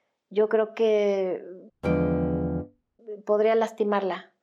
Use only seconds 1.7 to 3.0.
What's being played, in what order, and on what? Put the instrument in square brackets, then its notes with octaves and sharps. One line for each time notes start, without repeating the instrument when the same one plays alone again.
[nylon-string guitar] E2 D3 F3 G#3 G5